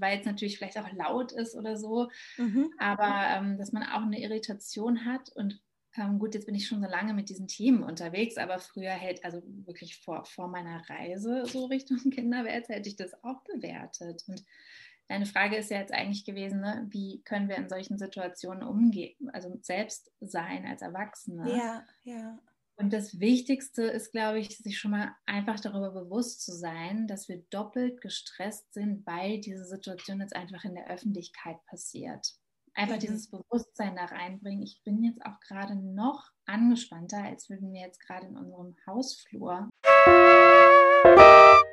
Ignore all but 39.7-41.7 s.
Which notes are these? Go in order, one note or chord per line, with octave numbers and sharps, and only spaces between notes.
C#5 E5
F4
F4 C5 E5
G4 A#4 D#5 E5 D6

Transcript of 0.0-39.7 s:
weil es natürlich vielleicht auch laut ist oder so, mhm. aber ähm, dass man auch eine Irritation hat und ähm, gut, jetzt bin ich schon so lange mit diesen Themen unterwegs, aber früher hätte, also wirklich vor, vor meiner Reise so Richtung Kinderwelt, hätte ich das auch bewertet. Und Deine Frage ist ja jetzt eigentlich gewesen, ne? wie können wir in solchen Situationen umgehen, also selbst sein als Erwachsene. Ja, ja. Und das Wichtigste ist, glaube ich, sich schon mal einfach darüber bewusst zu sein, dass wir doppelt gestresst sind, weil diese Situation jetzt einfach in der Öffentlichkeit passiert. Einfach mhm. dieses Bewusstsein da reinbringen. Ich bin jetzt auch gerade noch angespannter, als würden wir jetzt gerade in unserem Hausflur